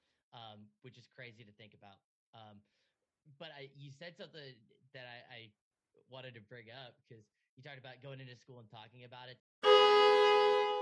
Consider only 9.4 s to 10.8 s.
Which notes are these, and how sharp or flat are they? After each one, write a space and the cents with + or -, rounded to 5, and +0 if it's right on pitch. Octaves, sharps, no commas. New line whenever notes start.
G#4 +0 B4 +20